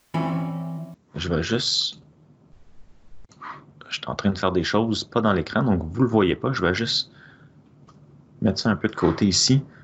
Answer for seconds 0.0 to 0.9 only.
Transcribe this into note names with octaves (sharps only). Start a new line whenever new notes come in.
E3 C4 C#4 B5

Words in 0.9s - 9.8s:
je vais juste. Je suis en train de faire des choses pas dans l'écran, donc vous le voyez pas. Je vais juste mettre ça un peu de côté ici.